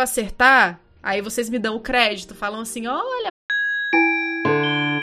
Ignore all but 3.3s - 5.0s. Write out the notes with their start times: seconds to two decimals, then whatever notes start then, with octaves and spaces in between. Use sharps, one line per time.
3.50 G#6
3.93 E4 G5 G#5 D7
4.45 D3 A4 C6
4.64 G7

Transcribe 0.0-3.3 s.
acertar, aí vocês me dão o crédito, falam assim: olha,